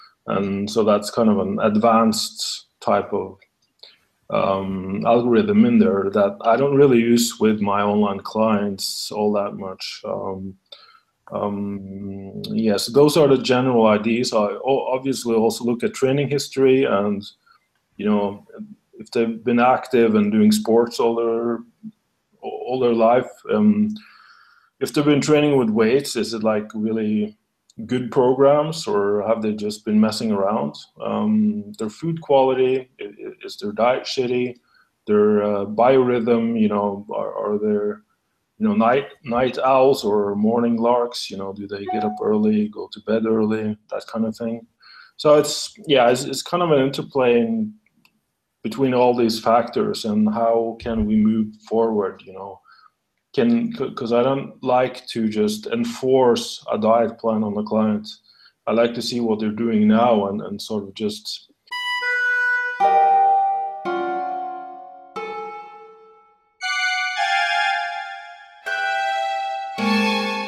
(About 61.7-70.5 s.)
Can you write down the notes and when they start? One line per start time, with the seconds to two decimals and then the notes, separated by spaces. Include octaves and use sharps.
61.72 B5
62.02 B4
62.80 G4 A#4 D#5
63.85 C#4 F4 D5 F#5
65.16 A4 G#5
66.60 F#5 D6 F#6 C7 C#7
67.15 F5 G5 G#5 G#6 A6
68.66 E5 G5 F#6
69.78 G#3 A#3 C4 G#5 A5 C#6